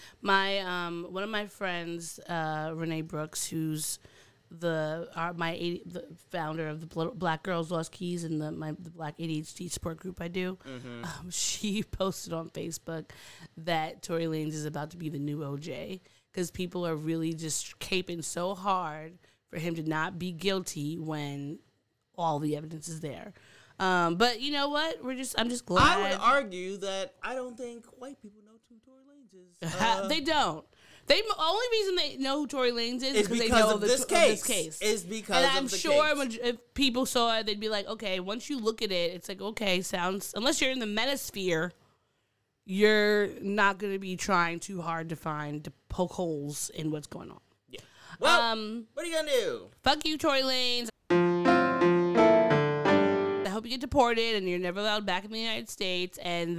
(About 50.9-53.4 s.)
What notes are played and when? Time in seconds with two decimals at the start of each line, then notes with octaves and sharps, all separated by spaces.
51.10 F3
51.45 C4 F4
51.81 F3
52.15 A#3 E4 A4
52.50 D3
52.85 G3 D4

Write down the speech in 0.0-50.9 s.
my um one of my friends, uh, Renee Brooks, who's the uh, my 80, the founder of the Black Girls Lost Keys and the my the Black ADHD support group I do. Um, she posted on Facebook that Tory Lanez is about to be the new OJ because people are really just caping so hard for him to not be guilty when all the evidence is there. Um, but you know what? We're just I'm just glad I would argue that I don't think white people know who Tory Lanez is. Uh, they don't. They only reason they know who Tory Lanez is Is because they know of the, this of this case. case. Is because and of I'm sure case. if people saw it, they'd be like, okay. Once you look at it, it's like, okay, sounds. Unless you're in the metasphere, you're not going to be trying too hard to find to poke holes in what's going on. yeah. Well, Um, what are you gonna do? Fuck you, Tory Lanez.